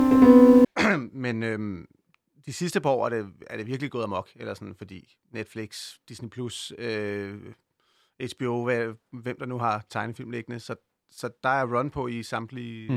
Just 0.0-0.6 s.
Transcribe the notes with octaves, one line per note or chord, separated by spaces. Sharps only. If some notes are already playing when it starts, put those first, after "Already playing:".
Already playing: C4 D4
C4
B3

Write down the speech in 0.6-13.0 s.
men øh, de sidste par år er det, er det virkelig gået amok, eller sådan, fordi Netflix, Disney+, Plus, øh, HBO, hvad, hvem der nu har tegnefilm liggende, så, så der er run på i samtlige Mm.